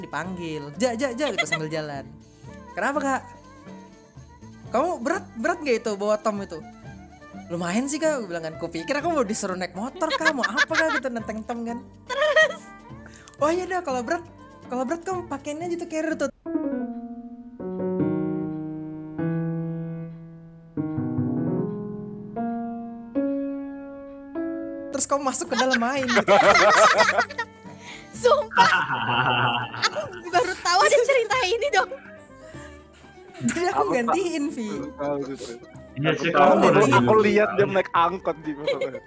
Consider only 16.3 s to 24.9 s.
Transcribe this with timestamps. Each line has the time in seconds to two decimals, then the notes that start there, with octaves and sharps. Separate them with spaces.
16.46 E4
16.54 D#4
16.63 C#4
16.71 B3
16.80 A#3
17.60 F#3
17.79 F#3
17.99 D#3
19.18 E3
20.77 D#3
20.97 B2
21.17 B2
21.27 C#3
21.36 E3
21.47 F#3
21.57 G#3
22.36 A#3
23.15 C#4
24.35 E4